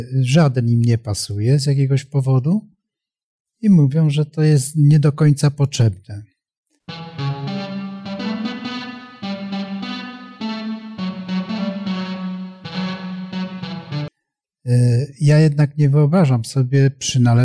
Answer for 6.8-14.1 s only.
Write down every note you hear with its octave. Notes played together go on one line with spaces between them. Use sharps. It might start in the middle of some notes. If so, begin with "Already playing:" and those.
E3
C#3
G3
G3
B3
A3
B3
B3
G3
G3
B3
A3
F#3
F#3
A3
G3
F#3
E3
F#3
F#3
E3
D3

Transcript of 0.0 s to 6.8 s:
Żaden im nie pasuje z jakiegoś powodu i mówią, że to jest nie do końca potrzebne.